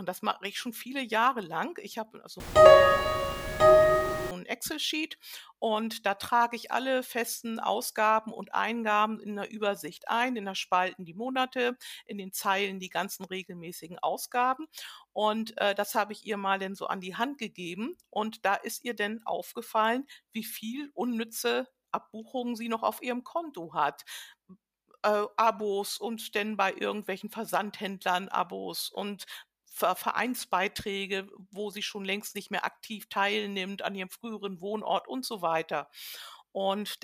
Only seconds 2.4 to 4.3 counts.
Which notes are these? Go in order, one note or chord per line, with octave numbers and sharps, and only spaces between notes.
D#5
C#5
D#5